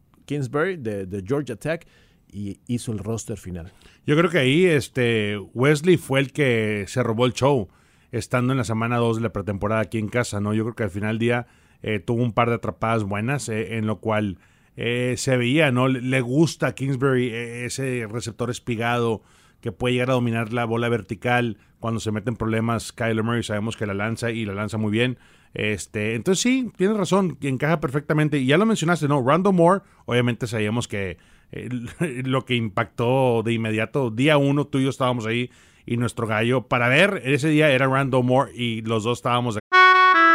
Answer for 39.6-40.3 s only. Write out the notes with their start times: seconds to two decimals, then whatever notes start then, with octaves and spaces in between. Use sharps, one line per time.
39.73 F#4
39.94 F#4
40.14 E4